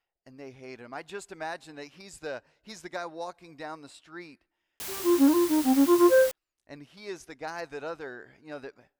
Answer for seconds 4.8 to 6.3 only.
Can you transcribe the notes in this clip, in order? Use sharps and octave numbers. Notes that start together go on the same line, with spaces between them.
G4
F4
C#4
D#4
F4
D#4
C4
C#4
F4
F4
C5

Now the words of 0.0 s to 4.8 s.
and they hated him. I just imagine that he's the, he's the guy walking down the street